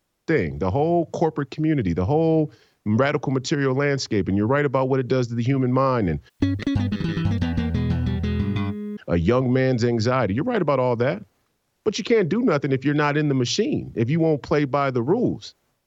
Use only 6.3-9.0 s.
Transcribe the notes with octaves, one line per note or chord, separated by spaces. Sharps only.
G2 C#4
G2
C#4
G2 B3
G2 G#3
D#3
E3
G2
E3
G2
A#3
E2 B3
E2 A#3
B2 G#3
E2 E3
E2 G3
B2 G#3
G2
G2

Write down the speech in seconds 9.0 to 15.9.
a young man's anxiety. You're right about all that. But you can't do nothing if you're not in the machine, if you won't play by the rules.